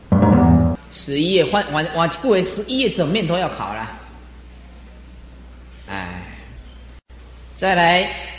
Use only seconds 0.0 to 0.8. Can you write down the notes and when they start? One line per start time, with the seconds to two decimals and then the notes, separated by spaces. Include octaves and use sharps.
0.12 G2
0.22 G#2
0.32 E2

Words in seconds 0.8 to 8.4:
十一页换往往过为十一页整面都要考了。哎，再来